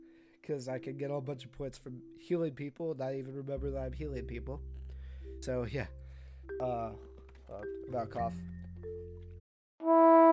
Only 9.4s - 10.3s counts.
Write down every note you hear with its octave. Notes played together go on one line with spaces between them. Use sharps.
E4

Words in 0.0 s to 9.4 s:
because I can get a bunch of points from healing people, not even remember that I'm healing people. So yeah, uh, uh about cough.